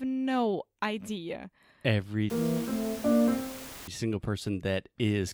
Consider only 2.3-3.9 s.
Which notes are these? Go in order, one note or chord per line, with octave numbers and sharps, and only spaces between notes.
E3 A#3 A#4
A3 C4 C5
A#3 D4 D5
C4 C5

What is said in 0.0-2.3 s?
no idea. Every